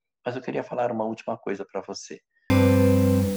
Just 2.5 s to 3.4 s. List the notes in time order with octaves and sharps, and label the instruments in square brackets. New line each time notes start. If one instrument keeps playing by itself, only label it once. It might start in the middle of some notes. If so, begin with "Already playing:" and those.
Already playing: [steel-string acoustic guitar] G2 F3 C4 B4 D5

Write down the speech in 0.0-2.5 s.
Mas eu queria falar uma última coisa para você.